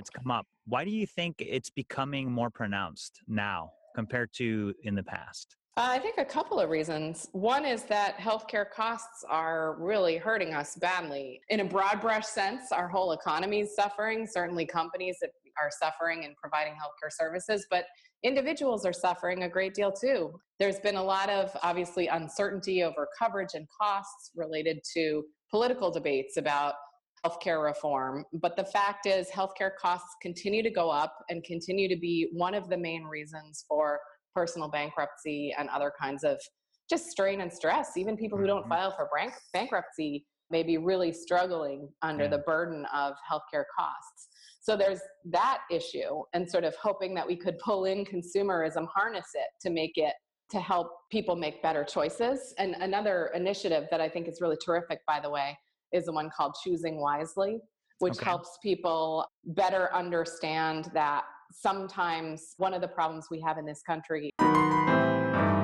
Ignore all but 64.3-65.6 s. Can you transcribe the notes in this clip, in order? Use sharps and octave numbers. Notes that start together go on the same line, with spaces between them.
D#3 F#3 B3 D#4 B5
C6
B5
A2 E3 G3 C4
G2 E3 A3 D#4